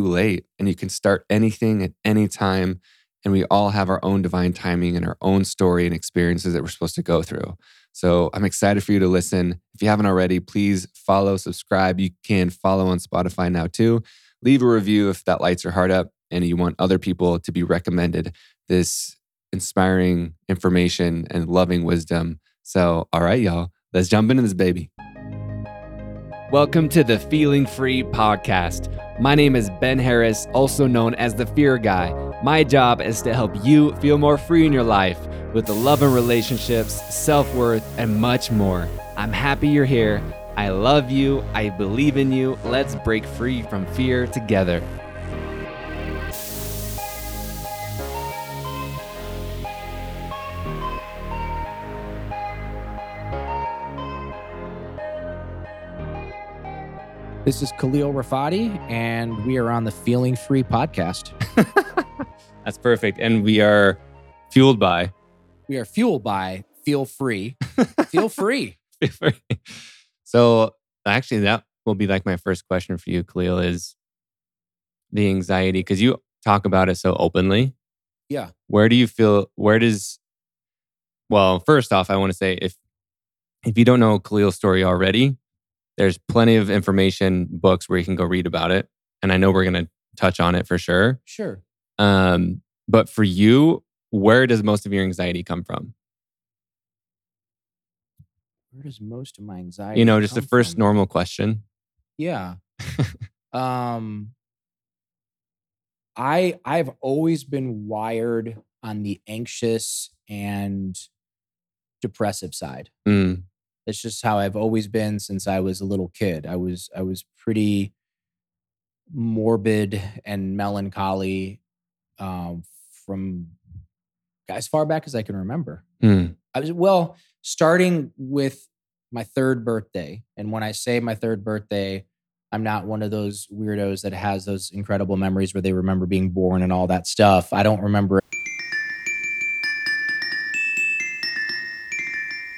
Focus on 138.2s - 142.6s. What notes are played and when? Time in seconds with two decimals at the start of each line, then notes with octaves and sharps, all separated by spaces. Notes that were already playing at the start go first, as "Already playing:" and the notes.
138.33 D7
138.46 C7
138.59 A#6
138.72 A6
138.90 A#6
139.06 D7
139.24 D7
139.41 D7
139.64 A6
139.86 A6
140.09 A6
140.22 A#6
140.32 A6
140.54 E7
140.77 E7
141.00 C7
141.23 A#6
141.36 A6
141.49 A#6
141.92 D7
141.99 C7
142.07 A#6
142.14 A6
142.31 A#6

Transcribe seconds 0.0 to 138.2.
late and you can start anything at any time and we all have our own divine timing and our own story and experiences that we're supposed to go through. So I'm excited for you to listen. If you haven't already, please follow, subscribe. You can follow on Spotify now too. Leave a review if that lights your heart up and you want other people to be recommended this inspiring information and loving wisdom. So, all right, y'all, let's jump into this baby. Welcome to the Feeling Free podcast. My name is Ben Harris, also known as the Fear Guy. My job is to help you feel more free in your life with the love and relationships, self worth, and much more. I'm happy you're here. I love you. I believe in you. Let's break free from fear together. This is Khalil Rafati, and we are on the Feeling Free podcast. That's perfect. And we are fueled by. We are fueled by Feel Free. Feel free. Feel free. So, actually, that will be like my first question for you, Khalil, is the anxiety, because you talk about it so openly. Yeah. Where do you feel, where does, well, first off, I want to say if, if you don't know Khalil's story already, there's plenty of information, books where you can go read about it. And I know we're going to touch on it for sure. Sure. Um, but for you, where does most of your anxiety come from? Where does most of my anxiety? You know, just the first from? normal question. Yeah. um I I've always been wired on the anxious and depressive side. Mm, It's just how I've always been since I was a little kid. I was I was pretty morbid and melancholy um, from as far back as I can remember. mm, I was well, starting with my third birthday, and when I say my third birthday, I'm not one of those weirdos that has those incredible memories where they remember being born and all that stuff. I don't remember